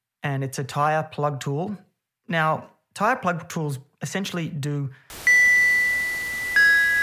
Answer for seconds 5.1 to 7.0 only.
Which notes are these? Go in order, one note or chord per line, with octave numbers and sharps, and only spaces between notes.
B6
G#6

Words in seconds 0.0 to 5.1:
and it's a tire plug tool. Now, tire plug tools essentially do